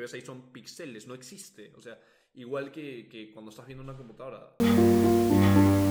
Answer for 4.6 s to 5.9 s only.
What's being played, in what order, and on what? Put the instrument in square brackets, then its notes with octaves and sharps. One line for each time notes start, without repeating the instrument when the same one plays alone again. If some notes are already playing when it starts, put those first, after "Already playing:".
Already playing: [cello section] G2 [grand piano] A#3
[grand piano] F4
F4
[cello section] G2 [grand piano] D4
[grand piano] D4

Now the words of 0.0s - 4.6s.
ves ahí son píxeles, no existe. O sea, igual que, cuando estás viendo una computadora.